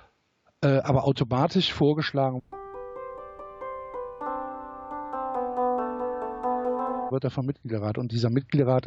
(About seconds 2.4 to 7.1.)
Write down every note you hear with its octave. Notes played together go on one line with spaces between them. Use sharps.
G4
B4
C5
D5
D5
C5
B4
D4
C4
D4
C4
B3
B3
A3
B3
A3
B3
B3
C4
B3